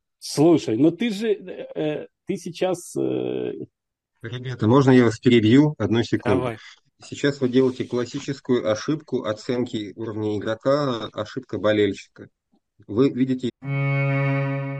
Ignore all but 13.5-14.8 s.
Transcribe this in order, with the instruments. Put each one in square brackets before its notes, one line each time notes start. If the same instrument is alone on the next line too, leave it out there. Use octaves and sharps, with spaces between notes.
[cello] C#3